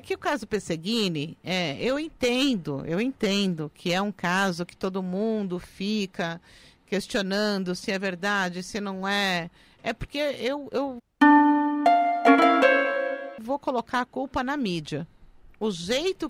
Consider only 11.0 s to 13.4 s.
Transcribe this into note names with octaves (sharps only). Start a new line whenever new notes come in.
D4
F5
C#4 A#4 F5
E4 F5
C5 C#5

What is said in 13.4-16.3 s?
vou colocar a culpa na mídia. O jeito